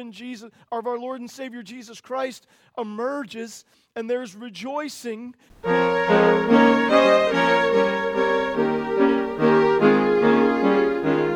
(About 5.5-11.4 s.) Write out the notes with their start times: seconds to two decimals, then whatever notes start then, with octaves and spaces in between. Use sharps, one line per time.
5.66 F3 C4 A#4 C#5
6.07 F3 G#3 C4
6.49 D#3 A#3 C#4 A#4 C#5
6.90 G3 C#4 C5 D#5
7.31 F3 A#3 C#4 A#4 C#5
7.72 G3 C#4 A#4 C#5
8.14 G3 C4 A#4 C#5
8.55 D#3 A#3 C#4 G4 A#4
8.97 G3 A#3 C#4
9.38 D#3 A#3 C#4 G4 A#4
9.80 D#3 G#3 C4 F4 G#4
10.21 D#3 A#3 C#4
10.62 G3 C#4
11.04 D#3 G#3 C#4 F4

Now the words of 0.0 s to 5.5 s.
and Jesus, of our Lord and Savior Jesus Christ, emerges, and there's rejoicing